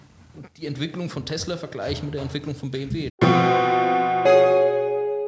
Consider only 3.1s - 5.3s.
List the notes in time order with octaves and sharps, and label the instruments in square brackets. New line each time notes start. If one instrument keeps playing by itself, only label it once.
[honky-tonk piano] B2 F3 C4 [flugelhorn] F#4
[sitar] G#4 [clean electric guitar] C#5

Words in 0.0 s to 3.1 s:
die Entwicklung von Tesla vergleichen mit der Entwicklung von BMW.